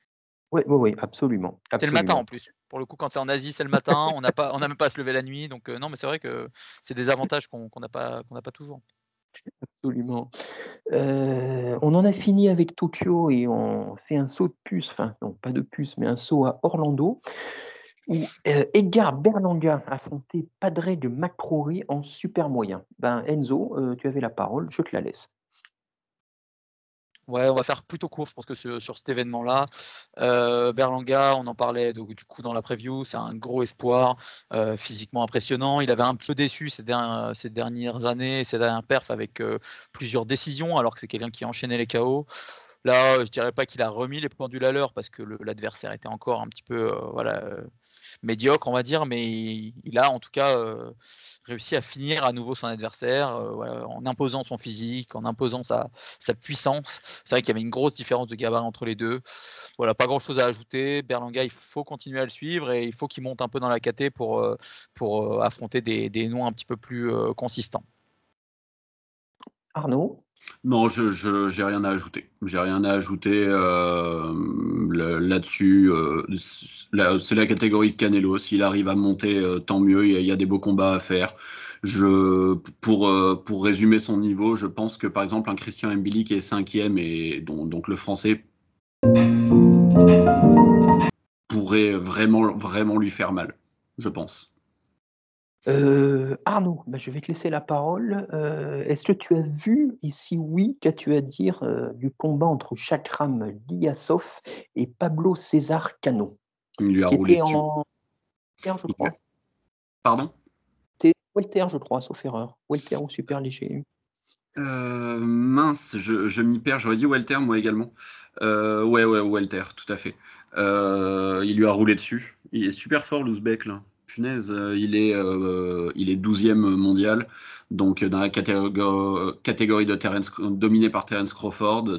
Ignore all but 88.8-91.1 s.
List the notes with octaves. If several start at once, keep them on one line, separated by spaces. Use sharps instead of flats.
A#2 C5
F3 A#3
F2 D#5
F5
D#3 G3 A#3
A#5
A#5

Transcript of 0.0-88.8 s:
Oui, oui, oui, absolument. C'est le matin en plus. Pour le coup, quand c'est en Asie, c'est le matin. on n'a pas, on n'a même pas à se lever la nuit. Donc euh, non, mais c'est vrai que c'est des avantages qu'on n'a pas, qu'on n'a pas toujours. Absolument. Euh, on en a fini avec Tokyo et on fait un saut de puce, enfin non pas de puce, mais un saut à Orlando où euh, Edgar Berlanga affrontait Padre de McCrory en super moyen. Ben Enzo, tu avais la parole, je te la laisse. Ouais, on va faire plutôt court, je pense sur, cet événement-là. Euh, Berlanga, on en parlait du coup dans la preview, c'est un gros espoir, euh, physiquement impressionnant. Il avait un peu déçu ces, dernières, ces dernières années, ces dernières perfs avec euh, plusieurs décisions, alors que c'est quelqu'un qui enchaînait les KO. Là, je dirais pas qu'il a remis les pendules à l'heure parce que l'adversaire était encore un petit peu voilà, médiocre, on va dire, mais il, a en tout cas euh, réussi à finir à nouveau son adversaire euh, en imposant son physique, en imposant sa, puissance. C'est vrai qu'il y avait une grosse différence de gabarit entre les deux. Voilà, pas grand chose à ajouter. Berlanga, il faut continuer à le suivre et il faut qu'il monte un peu dans la KT pour, euh, pour affronter des, des noms un petit peu plus consistants. Arnaud? Non, je n'ai rien à ajouter. J'ai rien à ajouter euh, là-dessus. Euh, c'est la catégorie de Canelo. S'il arrive à monter, euh, tant mieux. Il y, a, des beaux combats à faire. Je, pour, pour résumer son niveau, je pense que par exemple un Christian Mbili qui est cinquième et donc le français